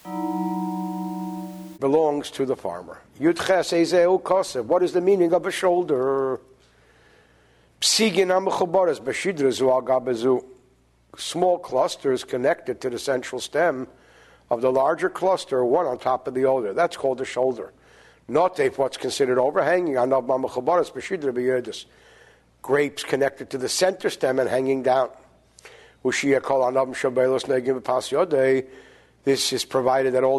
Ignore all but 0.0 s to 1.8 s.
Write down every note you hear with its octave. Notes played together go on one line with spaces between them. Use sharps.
F#3 D#4 E4 D5 A#5 B5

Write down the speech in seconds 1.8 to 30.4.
belongs to the farmer. What is the meaning of a shoulder? Small clusters connected to the central stem of the larger cluster, one on top of the other. That's called a shoulder. Not if what's considered overhanging grapes connected to the center stem and hanging down. This is provided that all